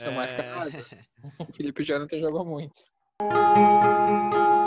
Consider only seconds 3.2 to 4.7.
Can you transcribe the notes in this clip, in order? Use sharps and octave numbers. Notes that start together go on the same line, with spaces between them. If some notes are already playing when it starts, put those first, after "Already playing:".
Already playing: G#3
F4 G#4
G#3
F4 G#4
G#3
F4 G#4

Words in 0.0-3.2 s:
não marcado, o Felipe Jonathan jogou muito.